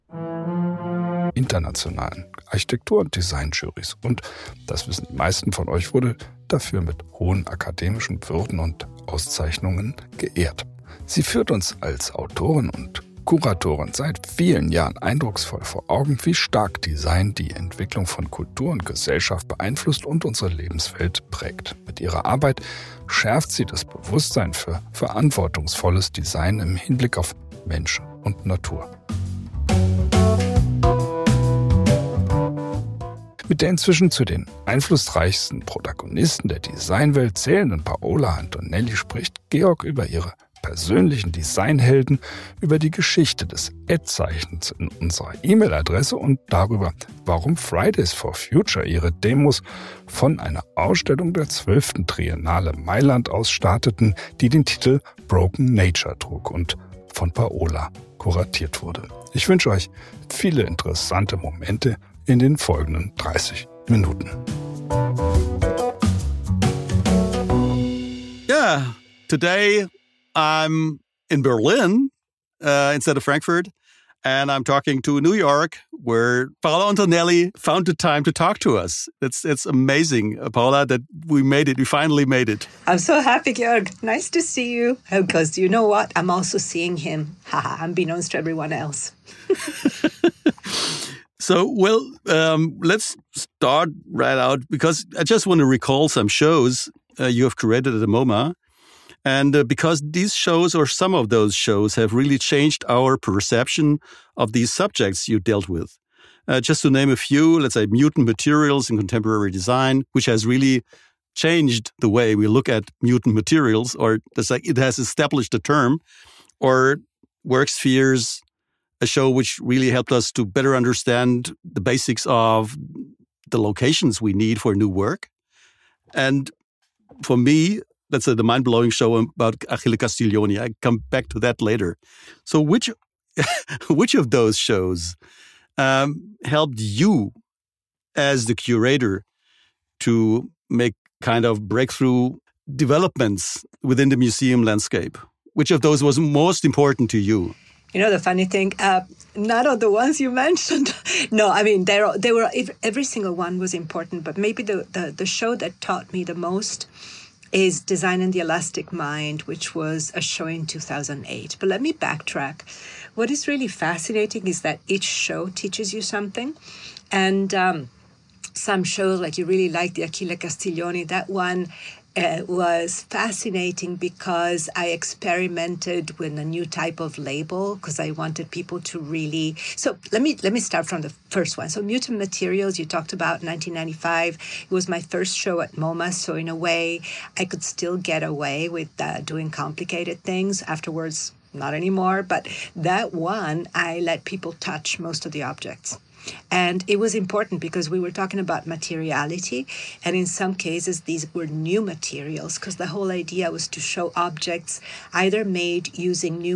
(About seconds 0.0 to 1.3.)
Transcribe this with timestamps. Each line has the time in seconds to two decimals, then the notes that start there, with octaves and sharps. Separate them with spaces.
0.12 A2 E3
0.44 F3
0.77 A2 F3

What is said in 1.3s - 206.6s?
internationalen Architektur- und Designjurys. Und, das wissen die meisten von euch, wurde dafür mit hohen akademischen Würden und Auszeichnungen geehrt. Sie führt uns als Autorin und Kuratorin seit vielen Jahren eindrucksvoll vor Augen, wie stark Design die Entwicklung von Kultur und Gesellschaft beeinflusst und unsere Lebenswelt prägt. Mit ihrer Arbeit schärft sie das Bewusstsein für verantwortungsvolles Design im Hinblick auf Menschen und Natur. Mit der inzwischen zu den einflussreichsten Protagonisten der Designwelt zählenden Paola Antonelli spricht Georg über ihre persönlichen Designhelden, über die Geschichte des Ad-Zeichens in unserer E-Mail-Adresse und darüber, warum Fridays for Future ihre Demos von einer Ausstellung der 12. Triennale Mailand aus starteten, die den Titel Broken Nature trug und von Paola kuratiert wurde. Ich wünsche euch viele interessante Momente in den folgenden 30 Minuten. Yeah, today I'm in Berlin uh, instead of Frankfurt. And I'm talking to New York, where Paola Antonelli found the time to talk to us. It's it's amazing, uh, Paola, that we made it. We finally made it. I'm so happy, Georg. Nice to see you. Because you know what? I'm also seeing him. Haha, unbeknownst to everyone else. so, well, um, let's start right out because I just want to recall some shows uh, you have created at the MoMA. And uh, because these shows or some of those shows have really changed our perception of these subjects you dealt with. Uh, just to name a few, let's say mutant materials in contemporary design, which has really changed the way we look at mutant materials, or it has established a term, or work spheres, a show which really helped us to better understand the basics of the locations we need for new work. And for me, that's a, the mind blowing show about Achille Castiglioni. I come back to that later. So, which which of those shows um, helped you as the curator to make kind of breakthrough developments within the museum landscape? Which of those was most important to you? You know the funny thing, uh, none of the ones you mentioned. no, I mean they they were every single one was important, but maybe the, the the show that taught me the most is Design and the Elastic Mind, which was a show in 2008. But let me backtrack. What is really fascinating is that each show teaches you something, and um, some shows like you really like the Achille Castiglioni. That one uh, was fascinating because I experimented with a new type of label because I wanted people to really. So let me let me start from the first one. So Mutant Materials, you talked about 1995. It was my first show at MoMA, so in a way, I could still get away with uh, doing complicated things. Afterwards, not anymore. But that one, I let people touch most of the objects. And it was important because we were talking about materiality. And in some cases, these were new materials because the whole idea was to show objects either made using new